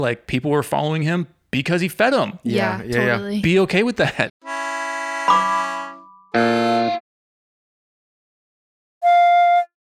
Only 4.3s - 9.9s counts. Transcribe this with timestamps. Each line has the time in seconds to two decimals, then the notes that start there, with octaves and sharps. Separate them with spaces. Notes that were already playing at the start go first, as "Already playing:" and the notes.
4.44 C#4 E4
5.28 B5 D6
6.35 A#2 E4 A4 F5
9.03 F5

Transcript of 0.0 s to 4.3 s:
Like people were following him because he fed them. Yeah. Yeah, yeah, yeah. totally. Be okay with that.